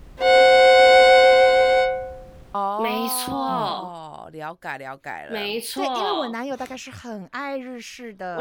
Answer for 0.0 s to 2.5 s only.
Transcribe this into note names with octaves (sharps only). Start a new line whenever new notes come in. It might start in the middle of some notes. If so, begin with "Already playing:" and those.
C5 F#5